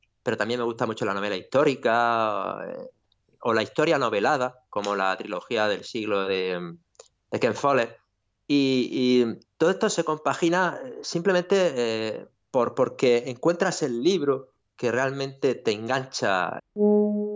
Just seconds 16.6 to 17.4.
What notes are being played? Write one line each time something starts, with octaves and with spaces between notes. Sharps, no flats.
G#3